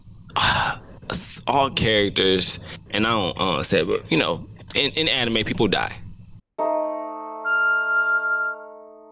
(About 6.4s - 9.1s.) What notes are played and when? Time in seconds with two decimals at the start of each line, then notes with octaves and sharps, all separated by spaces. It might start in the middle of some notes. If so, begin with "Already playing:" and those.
6.58 A3 D#4 C5
7.45 F6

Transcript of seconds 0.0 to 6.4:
uh, all characters, and I don't, I don't say, but you know, in, in anime, people die,